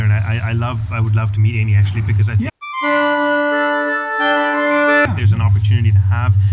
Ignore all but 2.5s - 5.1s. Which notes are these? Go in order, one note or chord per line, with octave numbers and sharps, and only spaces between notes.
D6
C6
D4 B5
D4
A4
A4
D4 G5
B5
D4 C6
D6
A4 D6